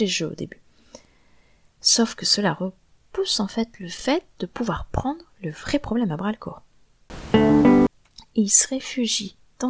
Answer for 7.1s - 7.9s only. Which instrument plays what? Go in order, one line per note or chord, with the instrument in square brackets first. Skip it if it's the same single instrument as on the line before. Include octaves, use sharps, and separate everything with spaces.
[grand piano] D2 [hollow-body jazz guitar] A3
[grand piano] D3
[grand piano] G3 [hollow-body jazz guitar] B3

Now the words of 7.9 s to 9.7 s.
ils se réfugient dans